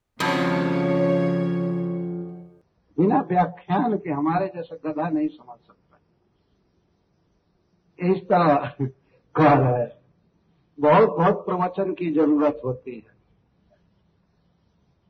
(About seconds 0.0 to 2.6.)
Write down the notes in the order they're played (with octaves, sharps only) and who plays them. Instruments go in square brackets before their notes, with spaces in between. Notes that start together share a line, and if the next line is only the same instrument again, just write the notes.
[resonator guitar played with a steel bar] F2 [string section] C#3 C#5 [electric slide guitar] F3 F#4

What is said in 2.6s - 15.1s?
बिना व्याख्यान के हमारे जैसा गधा नहीं समझ सकता। इस तरह कह रहा है। बहुत बहुत प्रवचन की ज़रूरत होती है।